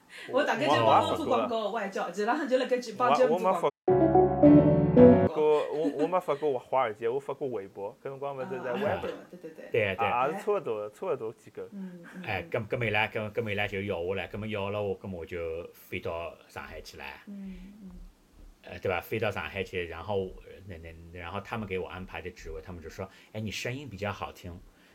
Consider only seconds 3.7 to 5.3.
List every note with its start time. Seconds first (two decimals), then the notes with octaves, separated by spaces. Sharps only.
3.88 C#2 C#3 G3 C#4 F#4
4.01 E4
4.15 F#4
4.42 E1 E2 D3 F#3 A3 D4
4.97 G2 F#3 B3 C#4 E4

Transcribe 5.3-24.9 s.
过，我我没发过华尔街，我发过微博，搿辰光勿是在啊微博，对对对对。对对。也是差勿多，差勿多几个。嗯嗯。哎，咁咁么伊拉，咁咁么伊拉就要我了，咁么要了我，咁么我就飞到上海去了，嗯嗯呃，对吧？飞到上海去，然后呃那那然后他们给我安排的职位，他们就说，哎，你声音比较好听，